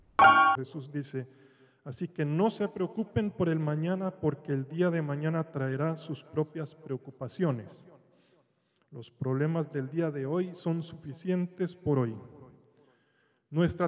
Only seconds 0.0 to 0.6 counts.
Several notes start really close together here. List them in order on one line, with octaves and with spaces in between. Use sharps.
C#6 G5 F6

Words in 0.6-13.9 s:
Jesús dice, así que no se preocupen por el mañana porque el día de mañana traerá sus propias preocupaciones. Los problemas del día de hoy son suficientes por hoy. Nuestra